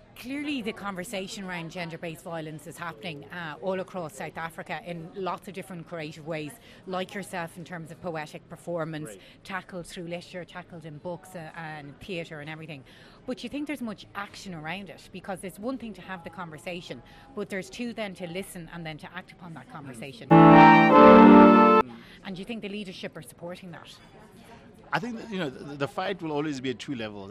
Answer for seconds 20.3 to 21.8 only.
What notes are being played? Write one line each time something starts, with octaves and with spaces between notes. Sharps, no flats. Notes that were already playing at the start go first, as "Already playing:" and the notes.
Already playing: E3 A3 D4
G5 A#5
G3 A#3 D4 A4 C5
F4 A4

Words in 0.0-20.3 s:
clearly the conversation around gender-based violence is happening uh, all across South Africa in lots of different creative ways, like yourself in terms of poetic performance, right. tackled through literature, tackled in books uh, and theatre and everything. But you think there's much action around it because it's one thing to have the conversation, but there's two then to listen and then to act upon that conversation.